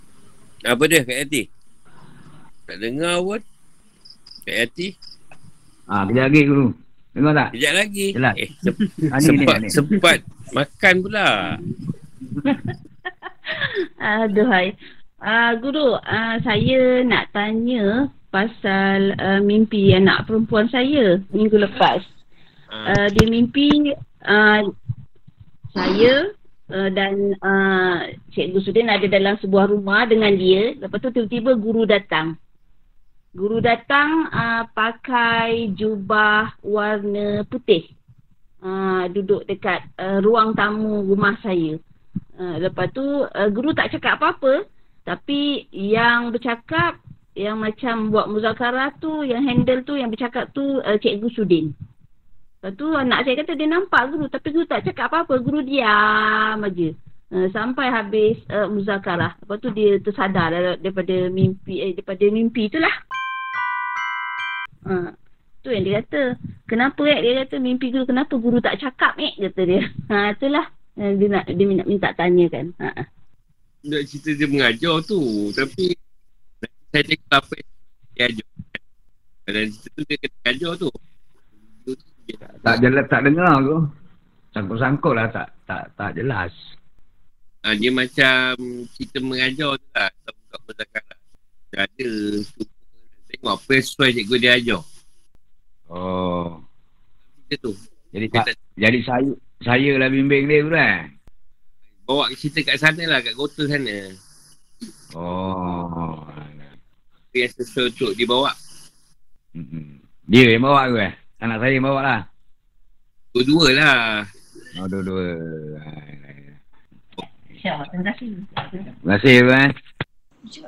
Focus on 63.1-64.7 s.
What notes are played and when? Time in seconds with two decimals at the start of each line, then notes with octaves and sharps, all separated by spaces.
63.11 C6 G6 D7 G7
63.54 B5 D6 F#6 B6
63.96 E6 G6 C7 F#7
64.38 G6 D7 G7